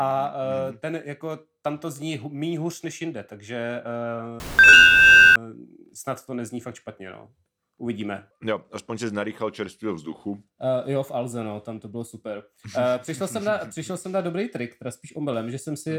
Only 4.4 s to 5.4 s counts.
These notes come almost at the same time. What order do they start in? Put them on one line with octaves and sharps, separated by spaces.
G6 E7 F#6 F7